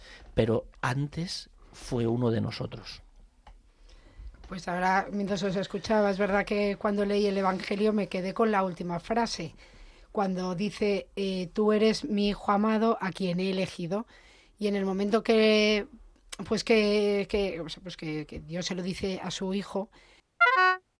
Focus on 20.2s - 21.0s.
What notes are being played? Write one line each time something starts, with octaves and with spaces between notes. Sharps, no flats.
F5
B4
C5
F#4